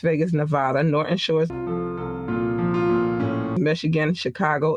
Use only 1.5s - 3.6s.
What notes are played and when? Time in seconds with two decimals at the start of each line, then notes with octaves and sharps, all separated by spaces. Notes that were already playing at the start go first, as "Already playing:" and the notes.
Already playing: C2 F4
1.66 F3 A4
1.97 C2 A4
2.28 A#2 F4
2.58 F3
2.74 F4
2.89 A#2
3.20 A2 C#4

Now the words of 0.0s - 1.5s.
Vegas, Nevada. Norton Shores,